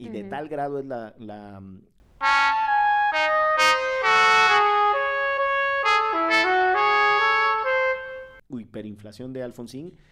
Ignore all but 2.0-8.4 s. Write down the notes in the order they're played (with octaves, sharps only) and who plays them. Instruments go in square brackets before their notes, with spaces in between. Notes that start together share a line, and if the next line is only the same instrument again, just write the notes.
[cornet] C#4 [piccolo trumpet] A5
[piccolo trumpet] G#5
[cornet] D#4 [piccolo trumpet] D#5
[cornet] D#4 [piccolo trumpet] C5
[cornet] F#4 [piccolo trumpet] A4
[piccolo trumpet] G#4
C#5
C#5
[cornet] G#4 [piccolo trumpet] A4
[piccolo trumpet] E4
[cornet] A4
[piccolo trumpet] F#4
[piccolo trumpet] G#4 [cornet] C#5
[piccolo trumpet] A4
C5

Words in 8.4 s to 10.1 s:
hiperinflación de Alfonsín